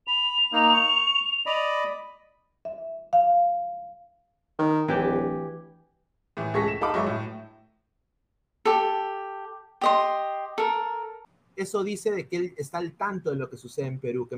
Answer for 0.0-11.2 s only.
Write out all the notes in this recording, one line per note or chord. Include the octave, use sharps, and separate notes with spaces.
B5 F7
A#3 D#4
C#6
D5 D#5 B5
E5
F5
D#3
D1 E3 G4
A2 E3
C#2 G#4 A4 C#6 A#6 B6
E7
D#4 A4 F5 B5 D6
G1 F#3 G#3 E5 C#6
A2
G4 A4
G4 D#5 C6
A4 A#4